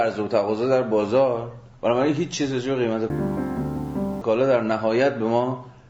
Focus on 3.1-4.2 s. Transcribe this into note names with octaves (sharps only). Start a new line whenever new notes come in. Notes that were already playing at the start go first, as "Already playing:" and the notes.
Already playing: D2 D3 C4 F4 G4
G3
C4
D2
D3
G3